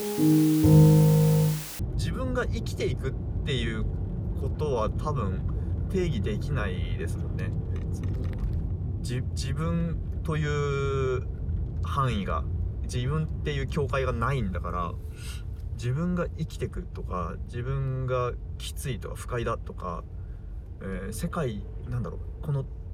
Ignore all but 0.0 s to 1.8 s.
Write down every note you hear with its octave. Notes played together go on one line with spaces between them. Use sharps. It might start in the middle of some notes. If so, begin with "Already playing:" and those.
Already playing: G#3
D#3
G#1